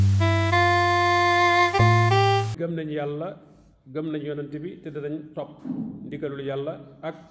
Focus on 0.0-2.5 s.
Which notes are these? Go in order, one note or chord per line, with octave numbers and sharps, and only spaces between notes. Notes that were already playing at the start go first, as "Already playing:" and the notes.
Already playing: G2
E4
F4
G4
A2 F4
G4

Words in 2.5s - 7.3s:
gëm nañ yàlla gëm nañ yonent bi te danañ topp ndigalul yàlla ak